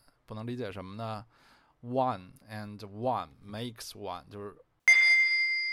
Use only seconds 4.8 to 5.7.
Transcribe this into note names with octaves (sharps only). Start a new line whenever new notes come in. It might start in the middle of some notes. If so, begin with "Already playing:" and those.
C7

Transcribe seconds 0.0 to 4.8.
不能理解什么呢？One and one makes one，就是